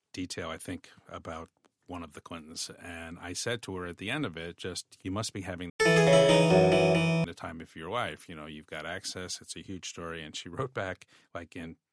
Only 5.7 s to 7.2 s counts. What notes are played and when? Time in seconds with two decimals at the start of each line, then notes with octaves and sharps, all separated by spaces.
5.80 A4
5.86 E3
5.96 G#4
6.07 C#3
6.13 E4
6.29 E3 D#4
6.50 F#2
6.72 E3
6.95 E3